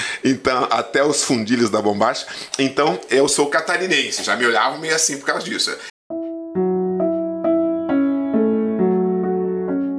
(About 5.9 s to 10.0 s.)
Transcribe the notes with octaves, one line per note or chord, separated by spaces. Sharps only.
E4
F#3
E4
E4
C#4
A3
F#3
F#4
C#4